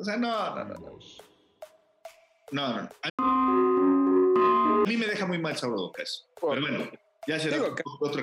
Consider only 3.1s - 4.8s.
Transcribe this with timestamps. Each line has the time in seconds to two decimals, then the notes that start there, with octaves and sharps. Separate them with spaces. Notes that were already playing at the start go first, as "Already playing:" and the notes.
3.19 C4 C6 D#6
3.48 F#4
3.77 C#4
4.07 F#4
4.36 A#3 C6 D#6
4.65 D#4 G#4